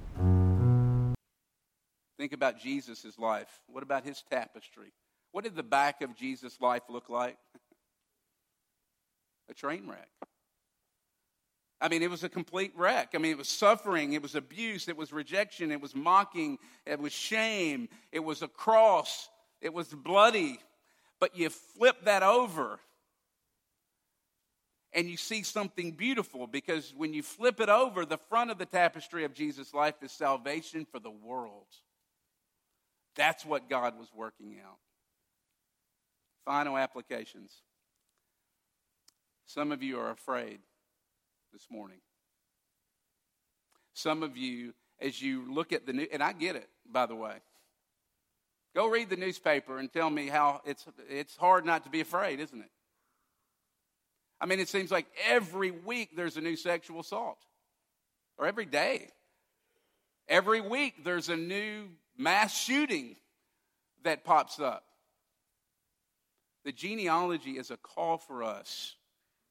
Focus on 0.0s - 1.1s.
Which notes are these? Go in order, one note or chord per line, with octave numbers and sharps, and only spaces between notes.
F#2
B2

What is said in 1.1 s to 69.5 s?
Think about Jesus' life. What about his tapestry? What did the back of Jesus' life look like? a train wreck. I mean, it was a complete wreck. I mean, it was suffering, it was abuse, it was rejection, it was mocking, it was shame, it was a cross, it was bloody. But you flip that over and you see something beautiful because when you flip it over, the front of the tapestry of Jesus' life is salvation for the world. That's what God was working out. Final applications. Some of you are afraid this morning. Some of you, as you look at the news, and I get it, by the way. Go read the newspaper and tell me how it's, it's hard not to be afraid, isn't it? I mean, it seems like every week there's a new sexual assault, or every day. Every week there's a new mass shooting that pops up. The genealogy is a call for us